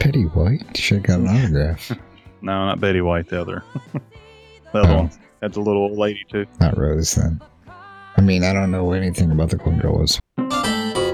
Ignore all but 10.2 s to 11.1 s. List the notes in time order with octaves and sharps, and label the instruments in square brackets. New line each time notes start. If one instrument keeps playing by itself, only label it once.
[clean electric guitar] C4
[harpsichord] D4 F5
[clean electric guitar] G#2 A3 D#5 [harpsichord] A4 G5 B5
[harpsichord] F2 B5 [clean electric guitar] F#4 G#4 B4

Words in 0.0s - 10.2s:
Betty White should have got an autograph. No, not Betty White, the other. the other Oh. one. That's a little old lady, too. Not Rose, then. I mean, I don't know anything about the Golden Girls.